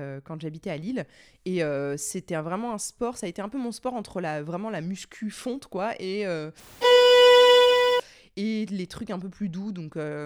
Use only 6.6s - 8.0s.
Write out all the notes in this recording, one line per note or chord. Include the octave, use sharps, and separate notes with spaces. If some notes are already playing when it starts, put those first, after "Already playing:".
B4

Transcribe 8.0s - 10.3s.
et les trucs un peu plus doux. Donc